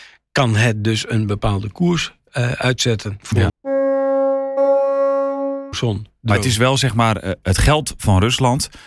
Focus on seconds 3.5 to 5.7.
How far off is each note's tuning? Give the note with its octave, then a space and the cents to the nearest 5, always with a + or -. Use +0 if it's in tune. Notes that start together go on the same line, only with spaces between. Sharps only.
C#4 -35
C#4 -10